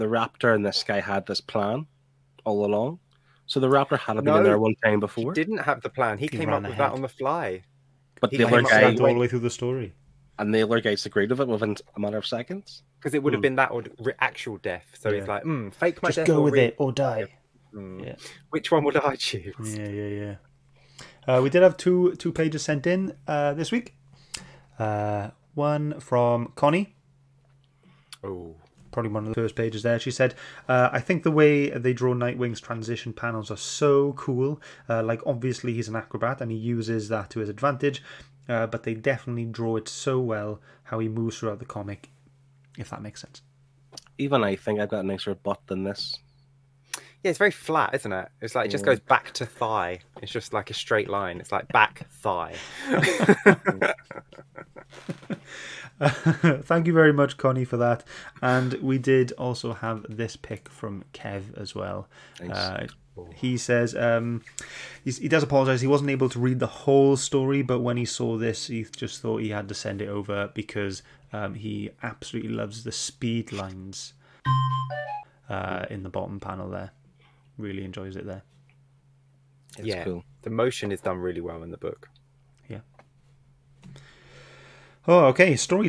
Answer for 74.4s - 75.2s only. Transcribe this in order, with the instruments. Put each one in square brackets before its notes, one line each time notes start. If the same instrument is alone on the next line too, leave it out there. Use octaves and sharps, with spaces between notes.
[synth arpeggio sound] C3 G6 A#6 [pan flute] C6
[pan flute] C6
[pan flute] D5 [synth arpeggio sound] F#5
[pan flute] G#5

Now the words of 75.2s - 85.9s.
uh, in the bottom panel there. Really enjoys it there. It's yeah, cool. the motion is done really well in the book. Yeah. Oh, okay. Story